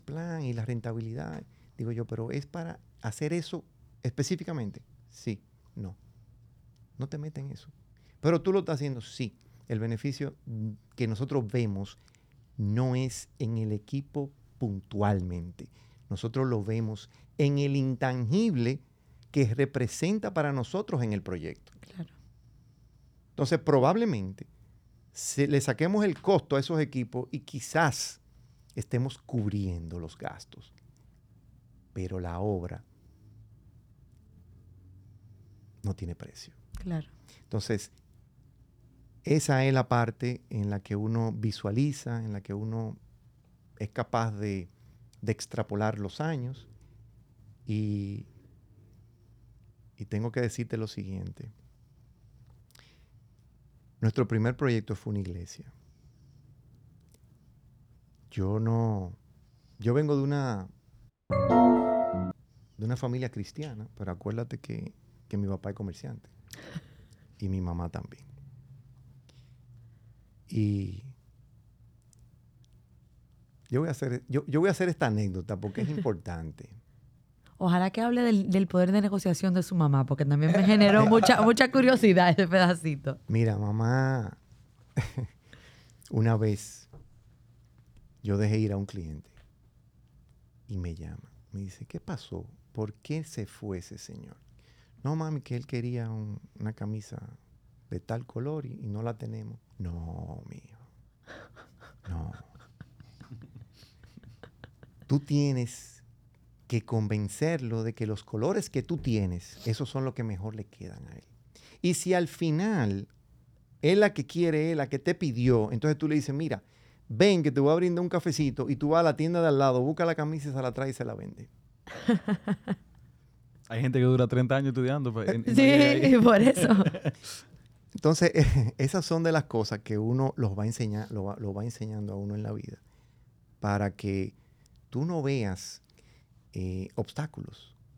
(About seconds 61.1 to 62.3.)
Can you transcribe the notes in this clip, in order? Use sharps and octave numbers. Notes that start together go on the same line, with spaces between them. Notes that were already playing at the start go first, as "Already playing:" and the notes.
A#1 F#2 C#5 D5 C7
B3 F4 A4 E5 F5 A#5
E5
F#2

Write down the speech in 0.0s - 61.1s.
plan y la rentabilidad. Digo yo, pero es para hacer eso específicamente. Sí, no. No te metes en eso. Pero tú lo estás haciendo, sí. El beneficio que nosotros vemos no es en el equipo puntualmente. Nosotros lo vemos en el intangible que representa para nosotros en el proyecto. Claro. Entonces, probablemente le saquemos el costo a esos equipos y quizás estemos cubriendo los gastos. Pero la obra no tiene precio. Claro. Entonces, esa es la parte en la que uno visualiza, en la que uno es capaz de, de extrapolar los años. Y, y tengo que decirte lo siguiente. Nuestro primer proyecto fue una iglesia yo no, yo vengo de una,